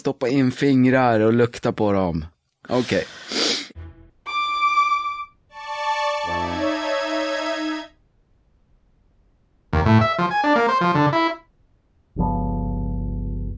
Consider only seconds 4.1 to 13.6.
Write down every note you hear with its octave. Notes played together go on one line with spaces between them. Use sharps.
D6
D5 A5 C#6
F2 D#4 E5 G#6
C#5
D#2
A2
E5
F3
G#5
D4
A#3
C5
F3
D3
E4
G1 C#2 F3 B3